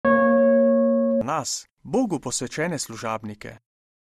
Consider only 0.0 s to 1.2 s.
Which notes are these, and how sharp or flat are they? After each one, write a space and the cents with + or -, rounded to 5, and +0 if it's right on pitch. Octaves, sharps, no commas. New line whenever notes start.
A#3 +0 C#5 -15